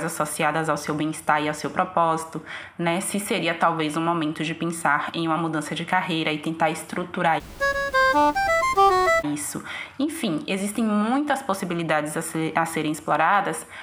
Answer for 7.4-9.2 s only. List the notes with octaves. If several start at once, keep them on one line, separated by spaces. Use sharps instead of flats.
C#5
C#5
C5
D4
G5
E5
C6
G4
F#4
E5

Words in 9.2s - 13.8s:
isso. Enfim, existem muitas possibilidades a, ser, a serem exploradas